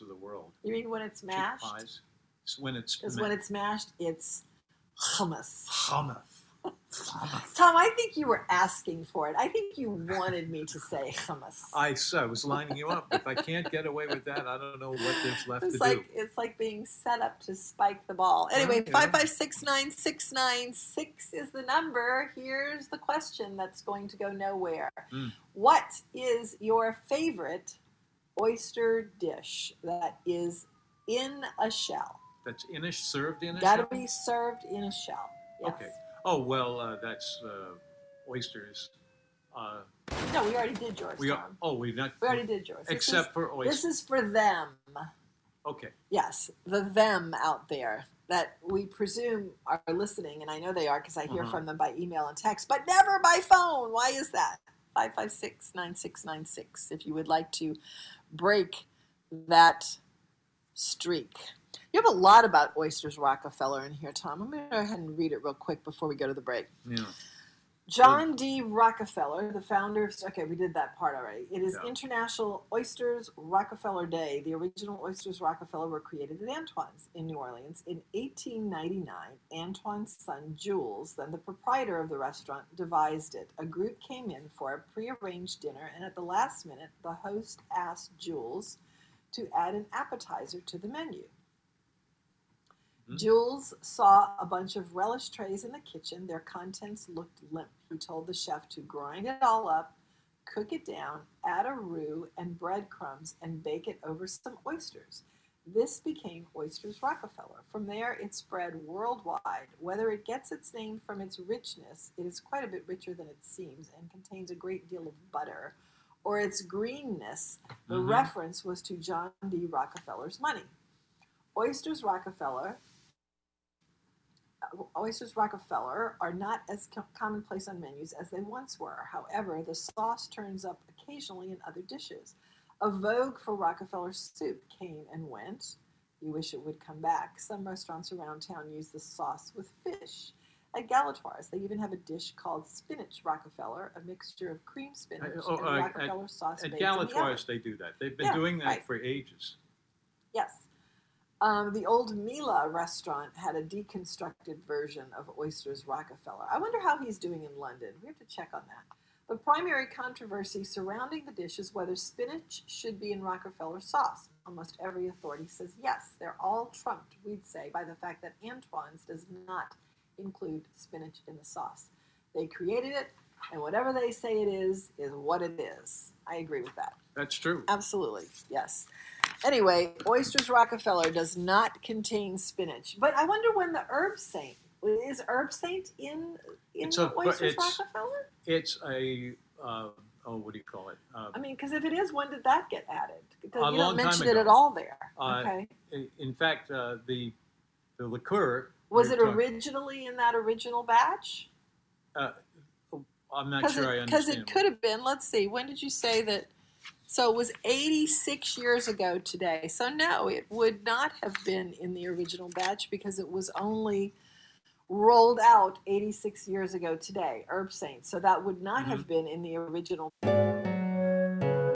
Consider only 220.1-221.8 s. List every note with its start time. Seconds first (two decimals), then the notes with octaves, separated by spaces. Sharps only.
220.23 G#2 F#4 D5
220.65 F#3
220.94 C#5
221.41 C#3 B4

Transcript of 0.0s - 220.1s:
of the world. You mean when it's mashed? Chick pies. It's when it's Because when it's mashed, it's hummus. hummus. Tom, I think you were asking for it. I think you wanted me to say hummus. I, so I was lining you up. If I can't get away with that, I don't know what there's left It's to like do. it's like being set up to spike the ball. Anyway, five five six nine six nine six is the number. Here's the question that's going to go nowhere. Mm. What is your favorite oyster dish that is in a shell? That's in a served in a Got to shell? be served in a shell. Yes. Okay. Oh well, uh, that's uh, oysters. Uh, No, we already did yours. we are. Oh, we not. We already did yours. This Except is- for oysters. This is for them. Okay. Yes, the them out there that we presume are listening, and I know they are because I hear Uh-huh. from them by email and text, but never by phone. Why is that? 556 9696 if you would like to break that streak. You have a lot about Oysters Rockefeller in here, Tom. I'm going to go ahead and read it real quick before we go to the break. Yeah. John D. Rockefeller, the founder of. Okay, we did that part already. It is Yeah. International Oysters Rockefeller Day. The original Oysters Rockefeller were created at Antoine's in New Orleans in 1899. Antoine's son, Jules, then the proprietor of the restaurant, devised it. A group came in for a prearranged dinner, and at the last minute, the host asked Jules to add an appetizer to the menu. Jules saw a bunch of relish trays in the kitchen. Their contents looked limp. He told the chef to grind it all up, cook it down, add a roux and breadcrumbs, and bake it over some oysters. This became Oysters Rockefeller. From there, it spread worldwide. Whether it gets its name from its richness, it is quite a bit richer than it seems and contains a great deal of butter, or its greenness, the Mhm. reference was to John D. Rockefeller's money. Oysters Rockefeller oysters Rockefeller are not as commonplace on menus as they once were. However, the sauce turns up occasionally in other dishes. A vogue for Rockefeller soup came and went. You wish it would come back. Some restaurants around town use the sauce with fish. At Galatoire's, they even have a dish called spinach Rockefeller, a mixture of cream spinach Uh, oh, and uh, Rockefeller at, sauce at in the. Galatoire's, they do that. They've been Yeah, doing that right. for ages. Yes. Um, the old Mila restaurant had a deconstructed version of Oysters Rockefeller. I wonder how he's doing in London. We have to check on that. The primary controversy surrounding the dish is whether spinach should be in Rockefeller sauce. Almost every authority says yes. They're all trumped, we'd say, by the fact that Antoine's does not include spinach in the sauce. They created it, and whatever they say it is, is what it is. I agree with that. That's true. Absolutely, yes. Anyway, Oysters Rockefeller does not contain spinach, but I wonder when the Herbsaint is Herbsaint in in It's a- Oysters it's- Rockefeller. It's a uh, oh, what do you call it? Uh, I mean, because if it is, when did that get added? Because you don't mention it at all there. uh, okay, in, in fact, uh, the the liqueur was it talking- originally in that original batch? Uh, I'm not Because sure I it, 'cause understand. it could have been. Let's see. When did you say that? So it was 86 years ago today. So no, it would not have been in the original batch because it was only rolled out 86 years ago today, Herbsaint. So that would not Mm-hmm. have been in the original